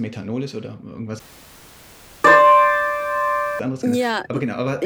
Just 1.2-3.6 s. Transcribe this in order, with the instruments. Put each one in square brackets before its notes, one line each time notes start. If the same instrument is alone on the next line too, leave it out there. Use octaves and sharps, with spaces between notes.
[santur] C5 D5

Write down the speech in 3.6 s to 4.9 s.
anderes. Ja. Aber genau, aber.